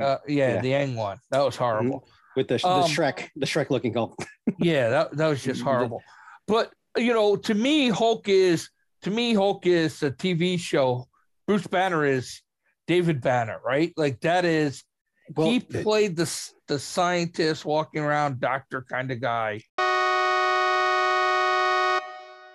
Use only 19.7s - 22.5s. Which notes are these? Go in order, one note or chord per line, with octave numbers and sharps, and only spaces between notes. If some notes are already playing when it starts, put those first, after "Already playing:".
F#4 D#5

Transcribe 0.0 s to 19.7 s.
Uh, yeah, Yeah. the Ang one. That was horrible. with the, the um, Shrek the Shrek looking Hulk. yeah, that, that was just horrible. But you know, to me, Hulk is to me, Hulk is a TV show. Bruce Banner is David Banner, right? Like that is he played the the scientist walking around doctor kind of guy.